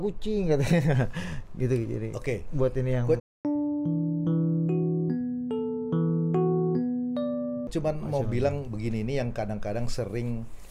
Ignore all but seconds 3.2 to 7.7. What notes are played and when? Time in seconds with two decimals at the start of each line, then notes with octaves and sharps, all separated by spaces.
3.45 D4
3.86 E3
4.27 E3
4.69 F#4
5.10 B3
5.51 A4
5.92 E3
6.34 F#4
6.75 B3
7.17 D5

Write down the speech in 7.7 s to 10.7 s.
cuman mau bilang begini ini yang kadang-kadang sering